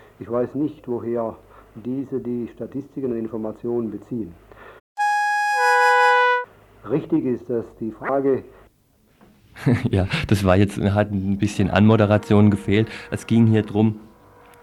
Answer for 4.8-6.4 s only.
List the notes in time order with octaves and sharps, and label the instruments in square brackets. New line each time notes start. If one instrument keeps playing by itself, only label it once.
[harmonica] G#5
[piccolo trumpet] B4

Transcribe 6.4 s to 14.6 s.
Richtig ist, dass die Frage ja, das war jetzt, hat ein bisschen Anmoderation gefehlt. Es ging hier darum, ähm,